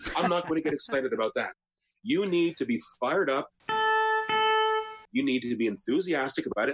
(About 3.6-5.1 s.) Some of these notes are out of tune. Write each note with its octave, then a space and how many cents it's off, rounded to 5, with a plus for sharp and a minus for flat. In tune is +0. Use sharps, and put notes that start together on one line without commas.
A4 -10
A4 -10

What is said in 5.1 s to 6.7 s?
You need to be enthusiastic about it.